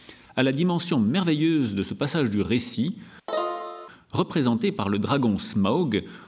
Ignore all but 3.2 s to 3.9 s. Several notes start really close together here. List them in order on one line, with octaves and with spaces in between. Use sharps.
A4 D#5 F4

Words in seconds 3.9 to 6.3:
représenté par le dragon Smaug,